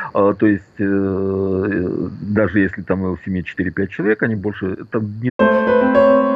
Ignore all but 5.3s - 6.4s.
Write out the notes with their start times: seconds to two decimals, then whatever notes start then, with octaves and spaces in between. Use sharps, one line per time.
5.39 A3 C5
5.67 B4
5.81 C4
5.95 C#5